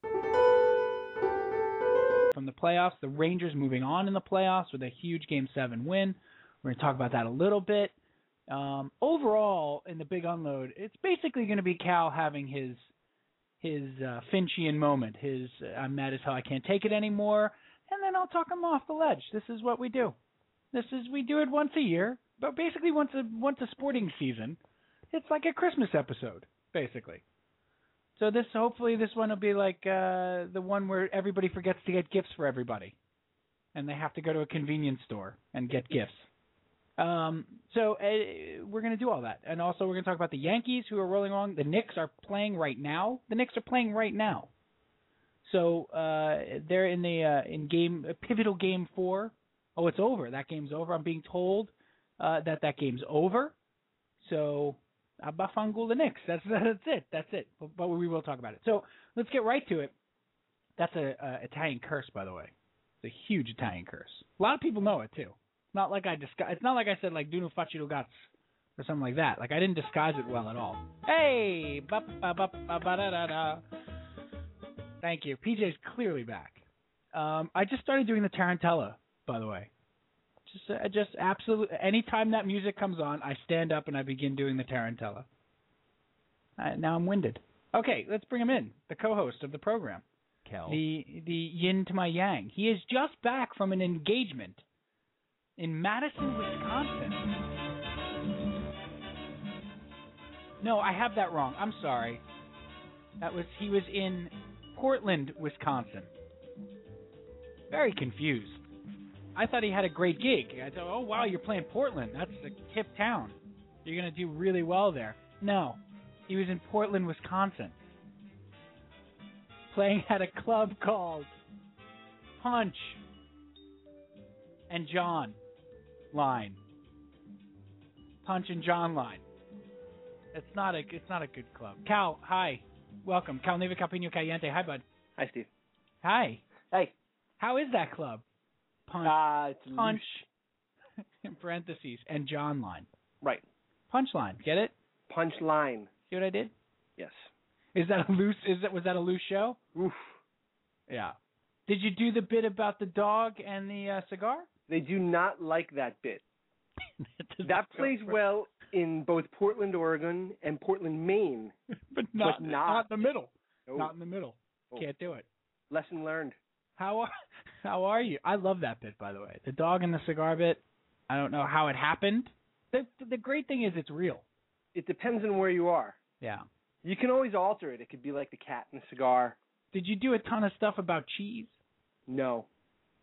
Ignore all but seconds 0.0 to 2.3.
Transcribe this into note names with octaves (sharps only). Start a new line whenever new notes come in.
A4
G4
A4
B4
A4
G4
A4
B4
C5
B4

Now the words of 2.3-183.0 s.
from the playoffs. The Rangers moving on in the playoffs with a huge Game Seven win. We're going to talk about that a little bit. Um, overall, in the big unload, it's basically going to be Cal having his his uh, Finchian moment. His uh, I'm mad as hell, I can't take it anymore, and then I'll talk him off the ledge. This is what we do. This is we do it once a year, but basically once a once a sporting season. It's like a Christmas episode, basically. So this hopefully this one will be like uh the one where everybody forgets to get gifts for everybody. And they have to go to a convenience store and get gifts. Um so uh, we're going to do all that. And also we're going to talk about the Yankees who are rolling along. The Knicks are playing right now. The Knicks are playing right now. So uh they're in the uh in game uh, pivotal game 4. Oh, it's over. That game's over. I'm being told uh that that game's over. So Abafangul the Knicks. That's that's it. That's it. But, but we will talk about it. So let's get right to it. That's a, a Italian curse, by the way. It's a huge Italian curse. A lot of people know it too. Not like I disguise. It's not like I said like "Duno facci ragazzi" or something like that. Like I didn't disguise it well at all. Hey. Thank you. PJ's clearly back. Um, I just started doing the Tarantella, by the way. Just, uh, just absolute. Anytime that music comes on, I stand up and I begin doing the Tarantella. Uh, now I'm winded. Okay, let's bring him in. The co-host of the program, Kel. the the yin to my yang. He is just back from an engagement in Madison, Wisconsin. No, I have that wrong. I'm sorry. That was he was in Portland, Wisconsin. Very confused. I thought he had a great gig. I thought, oh wow, you're playing Portland. That's a hip town. You're gonna do really well there. No, he was in Portland, Wisconsin, playing at a club called Punch and John Line. Punch and John Line. It's not a it's not a good club. Cal, hi, welcome. Cal Neva Capino Caliente. Hi, bud. Hi, Steve. Hi. Hey. How is that club? Punch. Uh, it's Punch. in parentheses and John line. Right. Punchline. Get it? Punchline. See what I did? Yes. Is that a loose? Is that was that a loose show? Oof. Yeah. Did you do the bit about the dog and the uh, cigar? They do not like that bit. Does That plays for- well in both Portland, Oregon and Portland, Maine. but not, but not- in the middle. No. Not in the middle. Oh. Can't do it. Lesson learned. How are how are you? I love that bit by the way. The dog and the cigar bit. I don't know how it happened. The the great thing is it's real. It depends on where you are. Yeah. You can always alter it. It could be like the cat and the cigar. Did you do a ton of stuff about cheese? No.